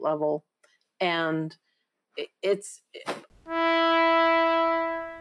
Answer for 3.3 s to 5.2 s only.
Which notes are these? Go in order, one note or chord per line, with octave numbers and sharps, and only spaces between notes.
E4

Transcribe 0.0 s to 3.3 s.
level. And it's,